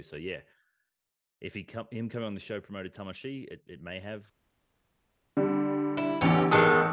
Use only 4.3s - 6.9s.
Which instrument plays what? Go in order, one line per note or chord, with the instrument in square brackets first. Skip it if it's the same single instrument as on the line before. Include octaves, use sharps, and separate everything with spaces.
[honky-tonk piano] D3 G3
[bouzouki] E4
[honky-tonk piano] A1 E2 D3 [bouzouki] C#4 G4
[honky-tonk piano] A1 A5 D#6 [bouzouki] D#3 G#3 B3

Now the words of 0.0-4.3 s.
So yeah, if he come him coming on the show promoted Tamashii, it, it may have.